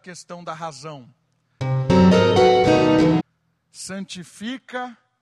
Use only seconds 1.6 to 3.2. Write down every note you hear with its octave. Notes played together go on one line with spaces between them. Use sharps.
C3
F#2 F#3 G3 C4 A4 A#5
G#2 A4 A#4 D#5
F#4 B4 F#5
B2 D#3 G3 A3 A#3 D#4
D3 E3 F#3 A3